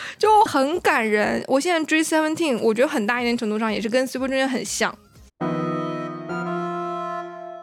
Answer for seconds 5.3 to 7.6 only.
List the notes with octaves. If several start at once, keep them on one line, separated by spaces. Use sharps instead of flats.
D#3 F3 B3 D#5 E5
F3 B3 F6
F4 E5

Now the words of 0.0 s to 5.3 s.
就很感人。我现在追 Seventeen，我觉得很大一定程度上也是跟 Super Junior 很像。